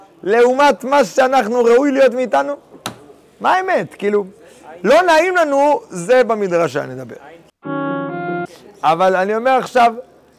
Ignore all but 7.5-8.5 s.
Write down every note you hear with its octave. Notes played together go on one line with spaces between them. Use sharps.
D#3 F#3 C#4
F3
F3 F4
F3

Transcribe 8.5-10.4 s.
אבל אני אומר עכשיו,